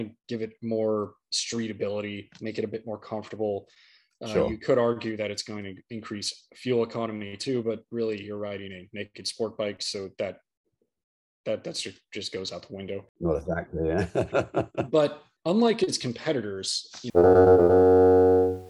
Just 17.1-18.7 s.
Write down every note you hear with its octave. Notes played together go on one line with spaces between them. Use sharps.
F2
F#2
F#2
F#2
F2
F#2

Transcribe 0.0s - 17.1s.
of give it more street ability, make it a bit more comfortable. Uh, Sure. You could argue that it's going to increase fuel economy too, but really you're riding a naked sport bike, so that that that's ju- just goes out the window. Not exactly. Yeah. But unlike its competitors, you